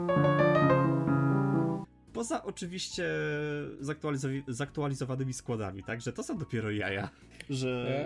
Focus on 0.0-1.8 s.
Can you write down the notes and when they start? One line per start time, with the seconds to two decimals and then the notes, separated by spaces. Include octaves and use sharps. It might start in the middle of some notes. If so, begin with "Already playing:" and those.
Already playing: F3
0.09 C#5
0.16 D3
0.24 C#5
0.39 F3 D5
0.55 D#5
0.62 C#3
0.70 C5
0.84 E3
1.07 C#3
1.30 G3
1.54 E3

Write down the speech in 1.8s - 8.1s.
Poza oczywiście zaktualizow- zaktualizowanymi składami, także to są dopiero jaja. Że...